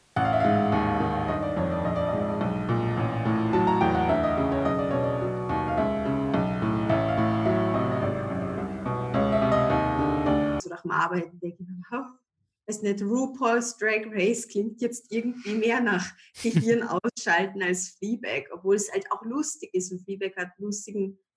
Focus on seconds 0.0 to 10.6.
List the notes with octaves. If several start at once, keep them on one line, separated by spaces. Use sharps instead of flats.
A1 F#5
F5
E5
G#2 F5
D#2
D#3
G1 D#5
D5
F2 C#5
D5
A#1 D#5
D5
D#5
G#2
B1
A#2
A1
A2
F#3 A5
A#5
E2 G5
F#5
D2 E5
D#5
C#3
C#5
B1 D#5
D5
B2 C#5
D5
F#3
D#2
F5
C#2 E5
C#3
B1
A2
A1 E5
F5
A2
F#3 E5
C3 D#5
D#5
G#1 D5
F#2
C2
B2
C#2 C#5
E5
C3
D#5
D#2
D3
D2 D5